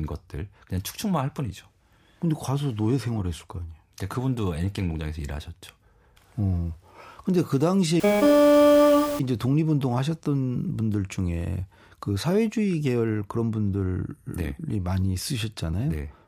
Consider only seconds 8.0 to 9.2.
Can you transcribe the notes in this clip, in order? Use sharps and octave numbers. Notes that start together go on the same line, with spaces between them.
G#3
D4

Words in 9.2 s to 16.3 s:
이제 독립운동 하셨던 분들 중에 그 사회주의 계열 그런 분들이 네. 많이 있으셨잖아요. 네.